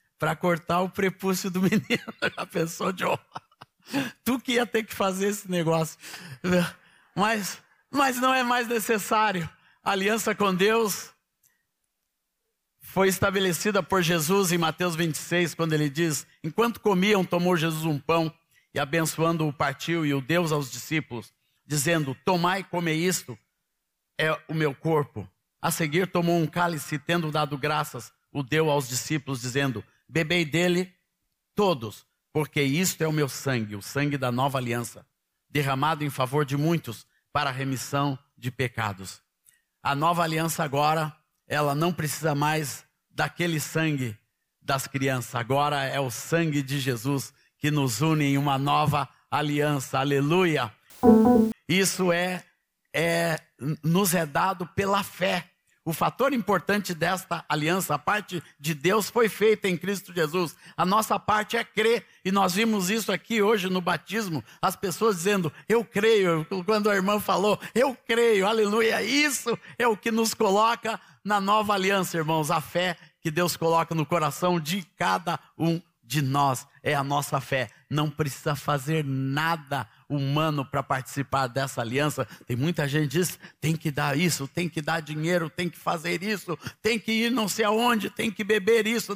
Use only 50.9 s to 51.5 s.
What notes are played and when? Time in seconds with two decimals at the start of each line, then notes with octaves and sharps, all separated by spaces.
51.03 B3
51.07 A3
51.25 B3
51.35 A3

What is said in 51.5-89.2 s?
Isso é é nos é dado pela fé. O fator importante desta aliança, a parte de Deus foi feita em Cristo Jesus. A nossa parte é crer. E nós vimos isso aqui hoje no batismo. As pessoas dizendo, eu creio. Quando a irmã falou, eu creio, aleluia. Isso é o que nos coloca na nova aliança, irmãos. A fé que Deus coloca no coração de cada um de nós é a nossa fé. Não precisa fazer nada humano para participar dessa aliança. Tem muita gente que diz: tem que dar isso, tem que dar dinheiro, tem que fazer isso, tem que ir não sei aonde, tem que beber isso.